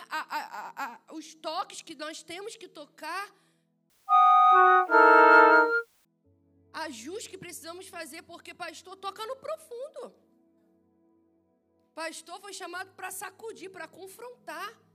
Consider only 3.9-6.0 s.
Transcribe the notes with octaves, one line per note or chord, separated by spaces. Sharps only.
F#5 G5 D#6
F#4
D#4 E4 A4 A#4 F6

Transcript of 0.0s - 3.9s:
A, a, a, os toques que nós temos que tocar,